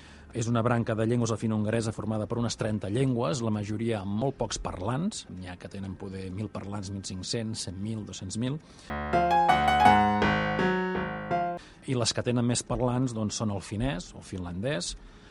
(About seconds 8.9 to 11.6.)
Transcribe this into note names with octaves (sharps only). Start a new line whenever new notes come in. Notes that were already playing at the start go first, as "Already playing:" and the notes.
Already playing: D2
F3 F5
G#5
D2 F#5
F#5
G#5
G#2 F#5
G#1
F#3
G#1
F3 F5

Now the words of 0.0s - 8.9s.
És una branca de llengües fino-hongaresa formada per unes 30 llengües, la majoria amb molt pocs parlants, n'hi ha que tenen poder 1.000 parlants, 1.500, 100.000, 200.000,